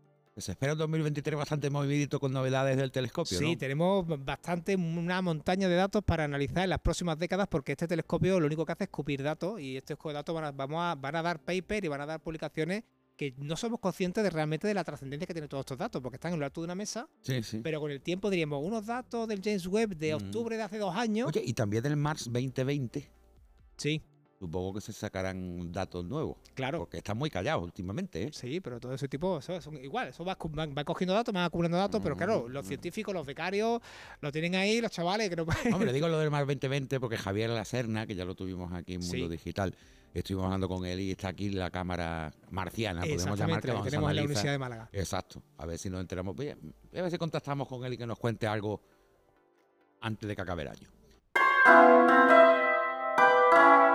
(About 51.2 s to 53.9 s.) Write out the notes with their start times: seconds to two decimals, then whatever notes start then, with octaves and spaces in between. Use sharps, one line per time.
51.35 C5 C#5 C6
51.65 B3 C#4 E4 F4
52.08 C4
52.28 D#5 E5
53.18 B4 G5 D6
53.52 C#4 E4